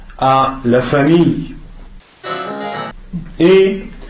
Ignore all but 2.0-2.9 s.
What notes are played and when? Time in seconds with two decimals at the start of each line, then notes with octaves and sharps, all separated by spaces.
2.24 F3 F#3 C4 D4 E4 F#4
2.45 C#2
2.60 G#3 G#4 A#4 F5 G#5
2.72 B1 A2 E3 E4 A#5 B5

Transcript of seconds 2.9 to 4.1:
et